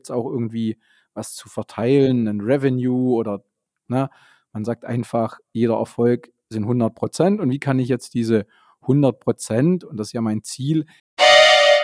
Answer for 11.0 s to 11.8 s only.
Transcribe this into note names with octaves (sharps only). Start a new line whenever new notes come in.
D5 D#5 F5 F#5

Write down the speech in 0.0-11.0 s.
es auch irgendwie was zu verteilen, ein Revenue oder ne, man sagt einfach, jeder Erfolg sind 100 Prozent und wie kann ich jetzt diese 100 Prozent, und das ist ja mein Ziel,